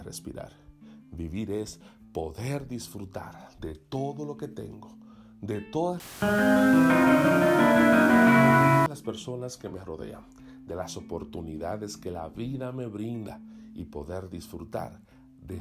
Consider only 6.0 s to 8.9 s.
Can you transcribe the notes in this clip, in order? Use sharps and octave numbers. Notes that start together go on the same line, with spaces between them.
G#3
C4
C4
E3
C4 D#4 F4
D3 C#4 D#4
F3 C#4 D#4
D3 D#4 F4
A#3 D4 E4
A#3 D4 E4
F#3 C#4 D#4
A#3 E4 F#4
C#3 E4 F#4
C#3
C#3